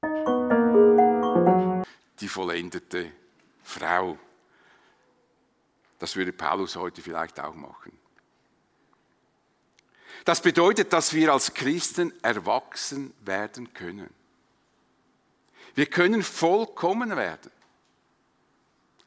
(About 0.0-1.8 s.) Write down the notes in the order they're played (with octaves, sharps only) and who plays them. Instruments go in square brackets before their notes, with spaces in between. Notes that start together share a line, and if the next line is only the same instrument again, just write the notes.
[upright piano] D#4 [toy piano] D#5
[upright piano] B3 [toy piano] C#6
[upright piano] A#3 [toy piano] D#5
[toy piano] G#4
F#5
C#6
[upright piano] F3
[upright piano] F#3 [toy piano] F#5